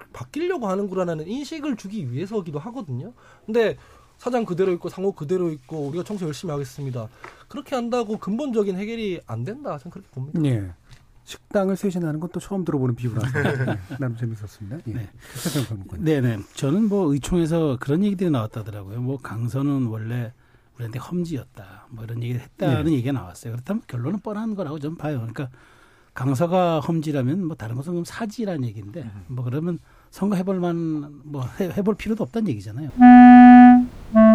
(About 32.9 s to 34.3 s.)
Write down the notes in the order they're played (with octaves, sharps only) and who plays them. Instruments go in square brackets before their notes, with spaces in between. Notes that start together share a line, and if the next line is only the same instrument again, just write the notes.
[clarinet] B3
A3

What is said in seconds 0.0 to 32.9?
바뀌려고 하는구나라는 인식을 주기 위해서기도 하거든요. 근데 사장 그대로 있고 상호 그대로 있고 우리가 청소 열심히 하겠습니다. 그렇게 한다고 근본적인 해결이 안 된다. 저는 그렇게 봅니다. 예. 식당을 쇄신하는 건 또 처음 들어보는 비유라서 네, 나름 재밌었습니다. 예. 네. 네네. 저는 뭐 의총에서 그런 얘기들이 나왔다더라고요. 뭐 강서는 원래 우리한테 험지였다. 뭐 이런 얘기를 했다는 얘기가 나왔어요. 그렇다면 결론은 뻔한 거라고 저는 봐요. 그러니까 강서가 험지라면 뭐 다른 것은 그럼 사지라는 얘기인데 뭐 그러면 선거 해볼 만, 뭐 해- 해볼 필요도 없다는 얘기잖아요.